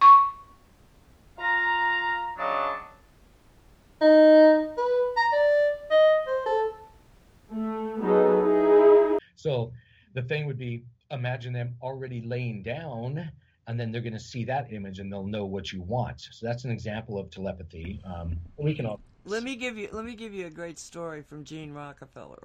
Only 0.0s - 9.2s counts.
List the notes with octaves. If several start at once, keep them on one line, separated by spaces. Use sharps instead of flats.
C#6
F4 F5 A#5
C#3 F#3 D4 D#5 A5
D#4
B4
A#5
D5
D#5
C5
A4
A3
F#3 B3 D#4 G#4 A4 B4
D#4 E4 G#4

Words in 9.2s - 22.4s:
So the thing would be imagine them already laying down, and then they're going to see that image and they'll know what you want. So that's an example of telepathy. Um, we can all. Let me give you let me give you a great story from Jean Rockefeller.